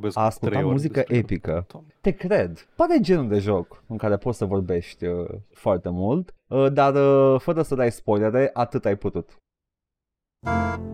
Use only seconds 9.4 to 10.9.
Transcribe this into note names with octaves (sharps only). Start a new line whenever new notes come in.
F1 A3 A#3 E4 F5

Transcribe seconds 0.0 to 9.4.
vorbesc a trei ascultat ore muzică despre- epică. Doamne. Te cred. Pare genul de joc în care poți să vorbești uh, foarte mult, uh, dar uh, fără să dai spoilere, atât ai putut.